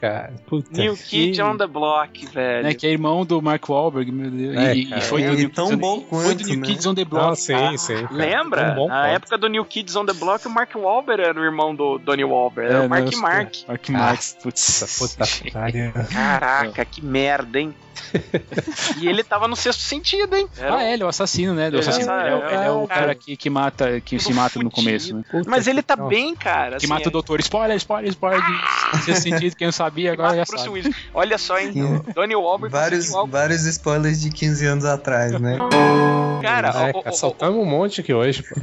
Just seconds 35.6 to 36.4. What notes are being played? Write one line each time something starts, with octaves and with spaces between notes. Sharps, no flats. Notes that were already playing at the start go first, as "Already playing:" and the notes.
Already playing: F#3 B3
D3 G#5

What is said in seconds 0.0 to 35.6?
cara. Puta. New Kid que- on the Block, velho. né, que é irmão do Mark Wahlberg, meu Deus. É, e, e foi do New tão Bom Foi do quanto, New né? Kids on the Block. Não, sim, sim. cara. Lembra? Um Na ponto. época do New Kids on the Block, o Mark Wahlberg era o irmão do Donnie Wahlberg. Era É, o Mark não, Mark. Mark Mark. Putz. Essa puta. Caraca, que merda, hein? e ele tava no sexto sentido, hein? Era Ah, é, ele é o assassino, né? Do Ele é assassino. essa- Ele é, o- ele é o é, cara que, que mata, que Tudo se mata no fudido. começo, né? Puta Mas ele tá que- bem, cara. Que assim, mata o doutor. Spoiler, spoiler, spoiler. De sexto sentido, quem não sabia, agora já Bruce sabe. Willis. Olha só, hein? Donnie Wahlberg Vários, vários spoilers de 15 anos atrás, né?